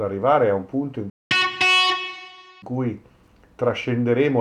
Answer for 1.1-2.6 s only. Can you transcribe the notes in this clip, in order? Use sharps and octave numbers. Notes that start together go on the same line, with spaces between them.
F#4
F#4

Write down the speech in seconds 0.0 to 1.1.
arrivare a un punto in